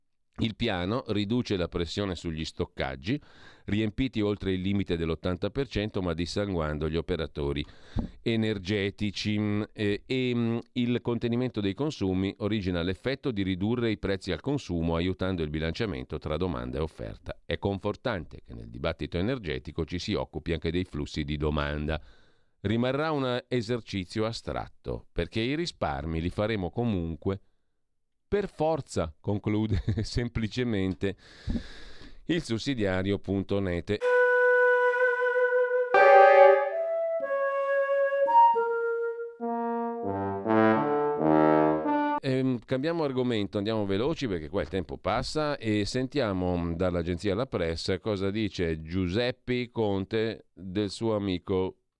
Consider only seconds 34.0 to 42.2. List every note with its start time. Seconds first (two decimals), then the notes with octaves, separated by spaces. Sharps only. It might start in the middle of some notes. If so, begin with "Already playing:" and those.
34.01 B4
35.94 G4 G#4 C#5 D5
36.72 E5
37.21 C#5
38.27 A#5
38.55 A#4
39.41 A#3
40.03 G2
40.45 A2
40.76 D3
41.18 D#2
41.85 D4